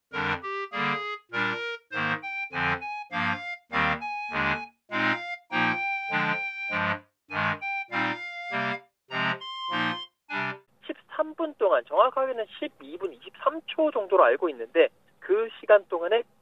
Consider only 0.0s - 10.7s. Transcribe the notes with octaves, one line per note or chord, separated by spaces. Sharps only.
F2 D3 G3 D4 A#4
G4
D3 G3 A#3 G#4
A#2 G3 D4 A#4
G#2 D#3 A#3 C5
G5
F2 D3 F3 C4 G#5
G#5
G2 F3 A#3 F5
D#2 D#3 G3 C4 F5
G#5
D#2 D3 G#3 D4
A#2 G#3 C4 D#4 F5
A#2 F3 A#3 D#4 G5
D3 F3 G#3 D4
G2 F3 G#3
G2 D#3 G#3 G#5
G5
A#2 G3 C4 D#4 F5
C3 G3 A#3
C3 F3 G#3 C4 A#5
C6
A#2 F3 A#3 D#4
C3 G3 D4 G#5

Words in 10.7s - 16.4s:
13분 동안 정확하게는 12분 23초 정도로 알고 있는데 그 시간 동안에